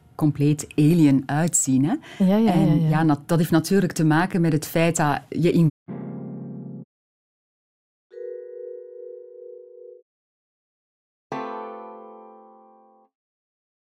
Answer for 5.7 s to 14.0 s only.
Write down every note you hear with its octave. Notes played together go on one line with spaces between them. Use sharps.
C#3 F3 G3 G#3 A#3 C4
F#4 G#4 A#4 B4
A3 C4 F4 G4 A4 B4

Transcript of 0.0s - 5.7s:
compleet alien uitzien. Hè? Ja, ja, en ja, dat heeft natuurlijk te maken met het feit dat je in